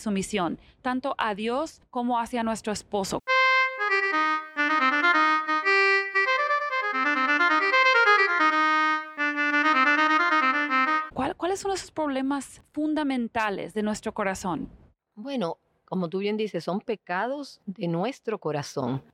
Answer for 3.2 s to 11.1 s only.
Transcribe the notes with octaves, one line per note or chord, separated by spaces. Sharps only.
C5
G#4
G4
G4
D#4
D4
D#4
C4
D4
F4
D#4
D#4
G4
G4
C5
D5
D5
D5
C5
G#4
C4
D4
C4
D4
F4
D#4
G4
C5
C5
A#4
G#4
G4
F4
D#4
D#4
D4
D4
D4
D#4
C4
D4
D#4
D#4
F4
D#4
C4
D4
C4
D#4